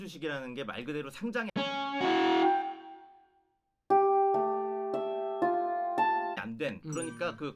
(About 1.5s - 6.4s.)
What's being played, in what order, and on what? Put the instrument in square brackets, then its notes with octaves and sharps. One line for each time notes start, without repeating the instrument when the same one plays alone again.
[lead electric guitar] C#4
E4 F#4
[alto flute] G5
[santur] G4
A3
E5
F4
A5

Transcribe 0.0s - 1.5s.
주식이라는 게말 그대로 상장이